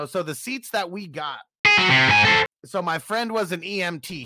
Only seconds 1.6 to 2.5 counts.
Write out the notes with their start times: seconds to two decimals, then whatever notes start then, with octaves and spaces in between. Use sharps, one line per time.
1.66 G#4
1.77 F#3
1.90 C3
2.07 G#2 G#5
2.25 A4 C5